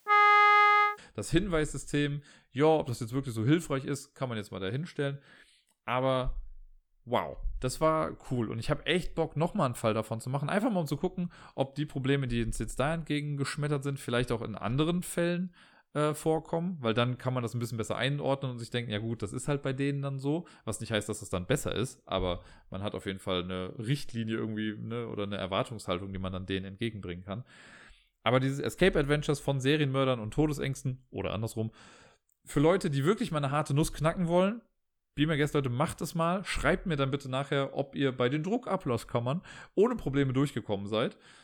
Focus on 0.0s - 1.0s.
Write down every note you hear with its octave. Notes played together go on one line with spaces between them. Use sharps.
G#4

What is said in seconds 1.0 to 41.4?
Das Hinweissystem, ja, ob das jetzt wirklich so hilfreich ist, kann man jetzt mal dahinstellen. Aber wow, das war cool. Und ich habe echt Bock, nochmal einen Fall davon zu machen. Einfach mal um zu gucken, ob die Probleme, die uns jetzt da entgegengeschmettert sind, vielleicht auch in anderen Fällen äh, vorkommen, weil dann kann man das ein bisschen besser einordnen und sich denken, ja gut, das ist halt bei denen dann so, was nicht heißt, dass das dann besser ist, aber man hat auf jeden Fall eine Richtlinie irgendwie ne, oder eine Erwartungshaltung, die man dann denen entgegenbringen kann. Aber dieses Escape Adventures von Serienmördern und Todesängsten oder andersrum, für Leute, die wirklich mal eine harte Nuss knacken wollen, Be My Guest, Leute, macht es mal. Schreibt mir dann bitte nachher, ob ihr bei den Druckabschlusskammern ohne Probleme durchgekommen seid.